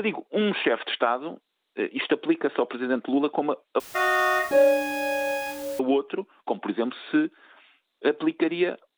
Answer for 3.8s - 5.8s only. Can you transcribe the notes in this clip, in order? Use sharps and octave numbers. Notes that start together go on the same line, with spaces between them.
F#4 D#5 F5
D4 C#5 G#5